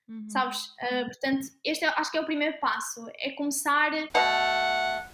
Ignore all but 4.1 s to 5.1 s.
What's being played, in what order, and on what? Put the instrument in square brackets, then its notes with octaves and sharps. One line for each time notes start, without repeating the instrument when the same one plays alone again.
[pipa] B2 A3 [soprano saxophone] F#5